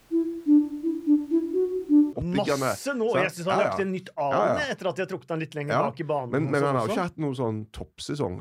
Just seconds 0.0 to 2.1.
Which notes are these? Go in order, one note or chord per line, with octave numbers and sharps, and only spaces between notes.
E4
D4
E4
D4
E4
F#4
D4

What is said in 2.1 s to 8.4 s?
oppbyggende. Masse nå! Sant? Jeg syns han har Ja, lagt ja. en nytt av Ja, ja. etter at de har trukket han litt lenger Ja, bak i banen. Men, men han har sånn jo ikke hatt noen sånn toppsesong.